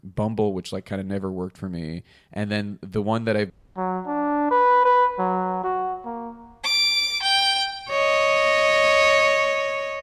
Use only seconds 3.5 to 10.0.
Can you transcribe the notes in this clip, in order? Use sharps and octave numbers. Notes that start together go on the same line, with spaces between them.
F#3
D4
B4
B4
F#3
F#4
A#3
D6
G5
C#5 D#5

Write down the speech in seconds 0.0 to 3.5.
Bumble, which like kind of never worked for me, and then the one that I've